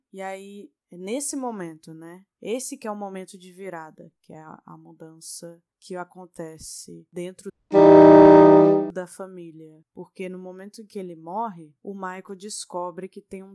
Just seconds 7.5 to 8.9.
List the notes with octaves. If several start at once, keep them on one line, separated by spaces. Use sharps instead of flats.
E3 G3 D#4